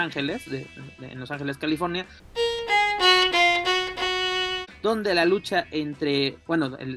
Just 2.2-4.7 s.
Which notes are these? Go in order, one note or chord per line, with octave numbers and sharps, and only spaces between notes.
A#4
G#4
F#4
F4
F#4
F#4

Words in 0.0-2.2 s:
Ángeles, en Los Ángeles, California,